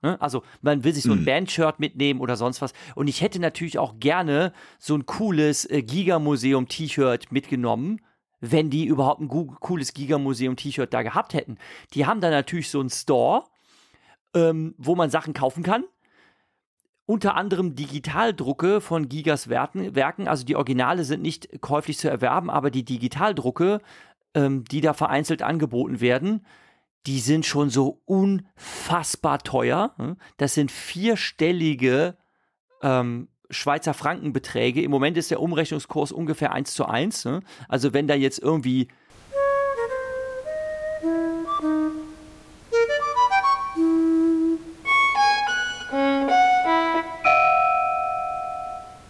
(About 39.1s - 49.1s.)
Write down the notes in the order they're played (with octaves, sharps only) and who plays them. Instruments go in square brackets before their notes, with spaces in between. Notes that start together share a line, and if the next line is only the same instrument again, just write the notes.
[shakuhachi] C#5
A#4
C5
D#5
E4
D6
D#4
[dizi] A#4
D5
D6
B5
G5
C#6
[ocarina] E4
[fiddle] C#6
G#5
F#6
C#4
F#5
E4
[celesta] D#5 F5 F#5 E6 D7 D#7